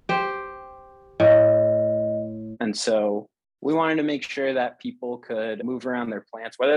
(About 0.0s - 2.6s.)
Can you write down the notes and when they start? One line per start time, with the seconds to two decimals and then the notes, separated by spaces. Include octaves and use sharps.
0.09 G4 C5
1.20 A2 D#5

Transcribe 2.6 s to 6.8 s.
And so we wanted to make sure that people could move around their plants whether